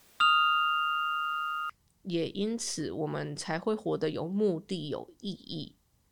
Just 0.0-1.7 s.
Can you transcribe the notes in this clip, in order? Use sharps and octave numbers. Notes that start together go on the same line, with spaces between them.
D#6 F6 F7